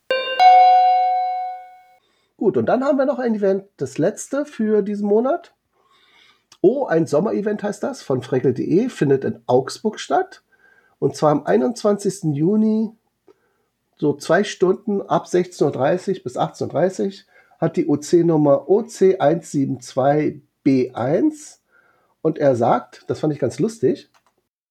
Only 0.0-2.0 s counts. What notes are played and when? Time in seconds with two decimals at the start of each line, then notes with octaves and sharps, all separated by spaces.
0.11 C5
0.40 F#5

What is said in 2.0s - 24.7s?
Gut, und dann haben wir noch ein Event, das letzte für diesen Monat. Oh, ein Sommerevent heißt das, von freckel.de, findet in Augsburg statt. Und zwar am 21. Juni, so zwei Stunden ab 16.30 Uhr bis 18.30 Uhr, hat die OC-Nummer OC172B1 und er sagt, das fand ich ganz lustig,